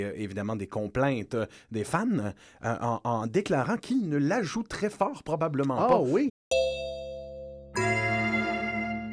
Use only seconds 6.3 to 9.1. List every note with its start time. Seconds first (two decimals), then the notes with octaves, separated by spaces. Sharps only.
6.51 C#2 C5 E5
7.76 A2 F#4 F5 B5 G#6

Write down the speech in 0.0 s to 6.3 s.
euh, évidemment, des complaintes euh, des fans, euh, en, en déclarant qu'il ne l'ajouterait fort probablement Ah, pas oui.